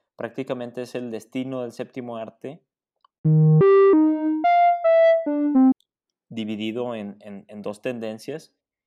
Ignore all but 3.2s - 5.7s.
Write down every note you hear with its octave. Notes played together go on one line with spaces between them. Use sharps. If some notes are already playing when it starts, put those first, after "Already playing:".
D#3
G4
D#4
F5
E5
D4
C4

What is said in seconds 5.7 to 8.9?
dividido en, dos tendencias